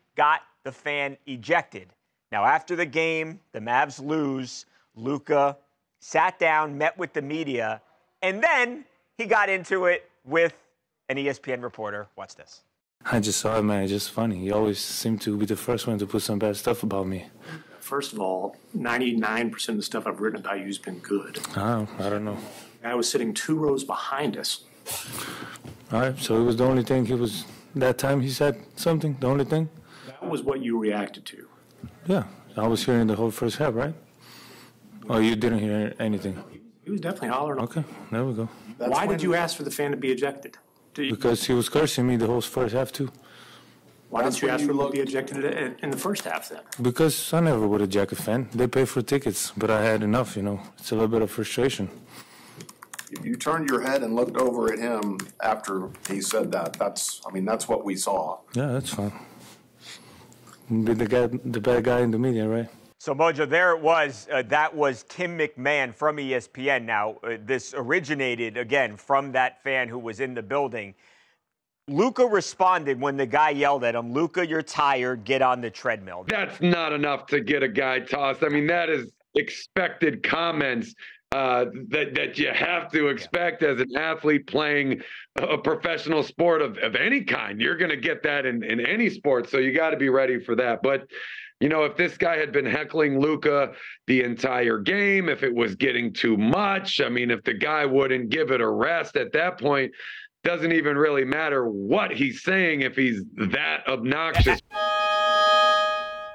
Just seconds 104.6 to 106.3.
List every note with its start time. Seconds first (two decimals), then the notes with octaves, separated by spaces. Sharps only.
104.73 D#5 G#5